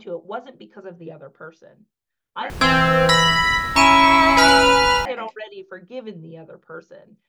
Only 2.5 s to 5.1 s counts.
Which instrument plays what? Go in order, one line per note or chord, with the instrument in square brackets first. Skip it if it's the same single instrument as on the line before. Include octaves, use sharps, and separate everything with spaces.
[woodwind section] E3 [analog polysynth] C4 [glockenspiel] E6 G#6
[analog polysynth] B5 [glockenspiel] E6 A#6
[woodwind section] C#4 [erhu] E4 [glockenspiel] A#5 D#7 E7 [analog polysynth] C#6
[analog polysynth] B4 F6 [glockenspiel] G#5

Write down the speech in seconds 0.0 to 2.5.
to it wasn't because of the other person. Right.